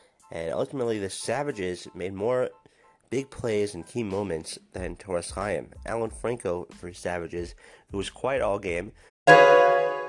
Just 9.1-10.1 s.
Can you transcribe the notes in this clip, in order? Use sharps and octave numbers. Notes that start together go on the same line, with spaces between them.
F#4 G#4 B4 C#5 F5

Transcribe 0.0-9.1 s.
And ultimately, the Savages made more big plays and key moments than Toras Chaim. Alan Franco for Savages, who was quiet all game,